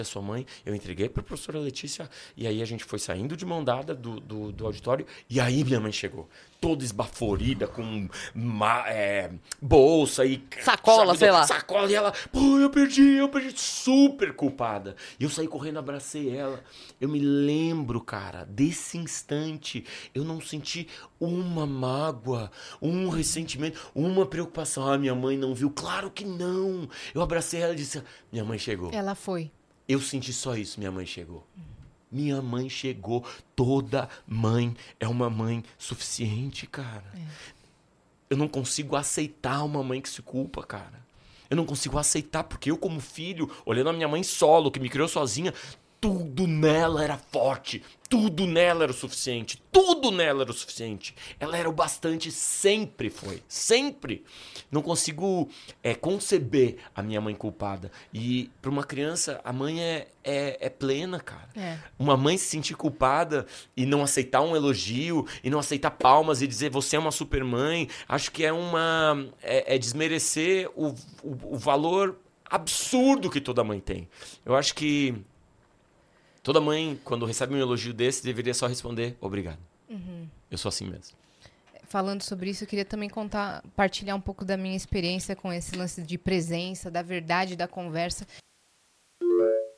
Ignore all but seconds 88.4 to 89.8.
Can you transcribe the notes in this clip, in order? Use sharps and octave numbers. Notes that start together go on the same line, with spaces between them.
F4
A4
C#5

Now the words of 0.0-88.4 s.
sua mãe. Eu entreguei para a professora Letícia. E aí a gente foi saindo de mão dada do, do, do auditório. E aí minha mãe chegou, toda esbaforida, com ma- é, bolsa e. Sacola, sabe, sei lá. Sacola. E ela, pô, eu perdi, eu perdi. Super culpada. E eu saí correndo, abracei ela. Eu me lembro, cara, desse instante. Eu não senti uma mágoa, um ressentimento, uma preocupação. Ah, minha mãe não viu. Claro que não. Eu abracei ela e disse: Minha mãe chegou. Ela foi. Eu senti só isso, minha mãe chegou. Minha mãe chegou. Toda mãe é uma mãe suficiente, cara. Eu não consigo aceitar uma mãe que se culpa, cara. Eu não consigo aceitar, porque eu, como filho, olhando a minha mãe solo, que me criou sozinha, tudo nela era forte, tudo nela era o suficiente, tudo nela era o suficiente. Ela era o bastante, sempre foi, sempre. Não consigo é, conceber a minha mãe culpada. E para uma criança, a mãe é, é, é plena, cara. É. Uma mãe se sentir culpada e não aceitar um elogio, e não aceitar palmas e dizer você é uma super mãe, acho que é uma. é, é desmerecer o, o, o valor absurdo que toda mãe tem. Eu acho que toda mãe, quando recebe um elogio desse, deveria só responder obrigado. Eu sou assim mesmo. Falando sobre isso, eu queria também contar, partilhar um pouco da minha experiência com esse lance de presença, da verdade da conversa